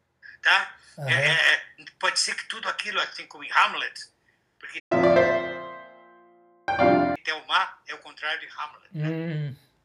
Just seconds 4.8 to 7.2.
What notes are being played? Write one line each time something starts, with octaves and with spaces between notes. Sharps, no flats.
A#2 F3 C4 F4 E5
D5
C5 E5
G5
F2 C3 G3 D4 F4 D5 F5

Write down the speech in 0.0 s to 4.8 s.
Tá? Aham. É, é, pode ser que tudo aquilo, assim como em Hamlet, porque